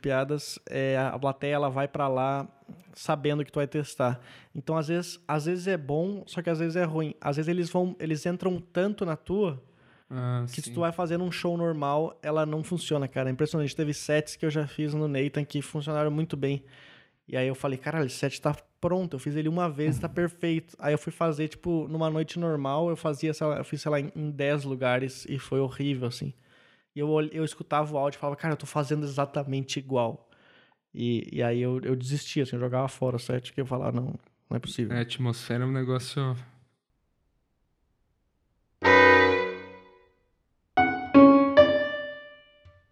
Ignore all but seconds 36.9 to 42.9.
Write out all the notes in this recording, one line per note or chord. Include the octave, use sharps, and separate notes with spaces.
F#2 D#4 B4
F#5
C#4
D5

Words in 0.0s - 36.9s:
piadas, é, a plateia ela vai pra lá sabendo que tu vai testar. Então, às vezes, às vezes é bom, só que às vezes é ruim. Às vezes eles vão, eles entram tanto na tua Ah, Que se sim. tu vai fazendo um show normal, ela não funciona, cara. É impressionante. Teve sets que eu já fiz no Nathan que funcionaram muito bem. E aí eu falei, caralho, esse set tá pronto. Eu fiz ele uma vez, tá perfeito. Aí eu fui fazer, tipo, numa noite normal, eu fazia, lá, eu fiz, sei lá, em- em 10 lugares e foi horrível, assim. E eu, eu escutava o áudio e falava, cara, eu tô fazendo exatamente igual. E, e aí eu, eu desistia, assim, eu jogava fora o set, porque eu falava, não, não é possível. A atmosfera é um negócio.